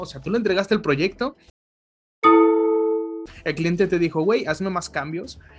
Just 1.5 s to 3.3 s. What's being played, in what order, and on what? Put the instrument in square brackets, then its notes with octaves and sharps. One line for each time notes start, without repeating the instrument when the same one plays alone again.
[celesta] E4 D#6 C#7 [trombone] A4